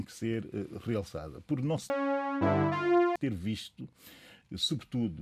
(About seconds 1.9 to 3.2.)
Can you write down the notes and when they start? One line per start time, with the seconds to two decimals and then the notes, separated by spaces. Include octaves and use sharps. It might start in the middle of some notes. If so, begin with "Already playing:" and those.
Already playing: C#4
2.41 G2 D3 E4
2.71 F4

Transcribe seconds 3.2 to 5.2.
ter visto, sobretudo